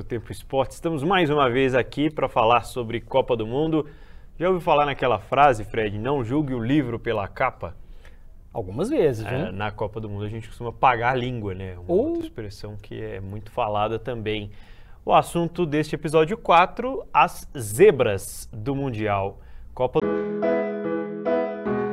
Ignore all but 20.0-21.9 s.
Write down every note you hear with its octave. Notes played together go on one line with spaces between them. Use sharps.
E3 G#3
B3 E4
E3
B3 E4
B2 G#3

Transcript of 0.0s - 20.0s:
Tempo Esporte. Estamos mais uma vez aqui para falar sobre Copa do Mundo. Já ouviu falar naquela frase, Fred, não julgue o livro pela capa? Algumas vezes, é, Na Copa do Mundo a gente costuma pagar a língua, né? Uma Ou... outra expressão que é muito falada também. O assunto deste episódio 4, as zebras do Mundial. Copa